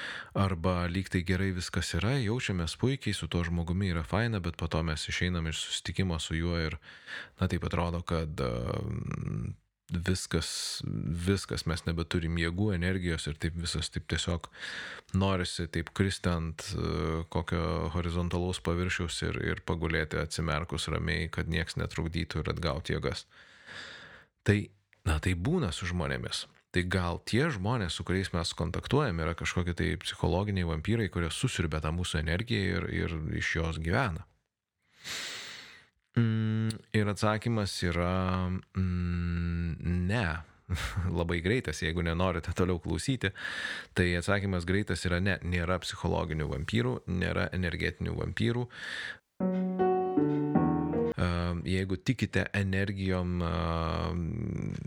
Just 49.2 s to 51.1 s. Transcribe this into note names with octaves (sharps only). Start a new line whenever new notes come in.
F#3
F#4
D3
E2
A#3